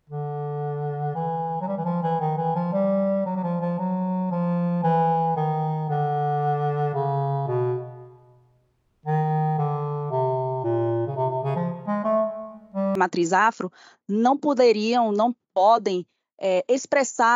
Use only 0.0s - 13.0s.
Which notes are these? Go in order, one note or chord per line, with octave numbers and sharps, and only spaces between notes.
D3
E3
F#3
G3
E3
F3
E3
D#3
E3
F3
G3
F#3
F#3
F3
F3
F#3
F3
E3
D#3
D3
C#3
B2
D#3
D3
C3
A#2
C#3
C3
C3
C#3
F3
G#3
A3
G3